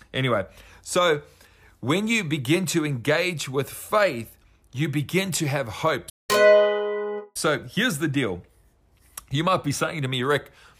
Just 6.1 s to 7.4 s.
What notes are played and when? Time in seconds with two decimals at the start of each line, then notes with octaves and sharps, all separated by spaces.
6.30 G#3 B4 D#5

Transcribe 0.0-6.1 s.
Anyway, so when you begin to engage with faith, you begin to have hope.